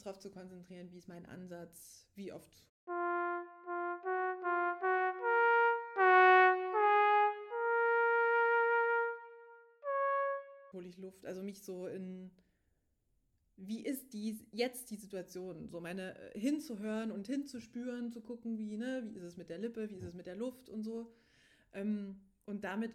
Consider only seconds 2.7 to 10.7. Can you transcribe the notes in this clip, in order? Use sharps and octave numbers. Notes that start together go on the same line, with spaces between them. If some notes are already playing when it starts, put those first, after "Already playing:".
F4
F4
F#4
F4
F#4
A#4
F#4
G#4
A#4
C#5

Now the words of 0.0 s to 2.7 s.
darauf zu konzentrieren, wie ist mein Ansatz, wie oft